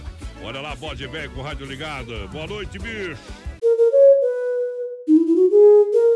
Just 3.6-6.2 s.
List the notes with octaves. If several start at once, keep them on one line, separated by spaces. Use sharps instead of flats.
A#4
A#4
C#5
B4
D#4
E4
E4
F#4
G#4
A#4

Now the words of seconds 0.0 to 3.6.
Olha lá, bode velho com o rádio ligado. Boa noite, bicho.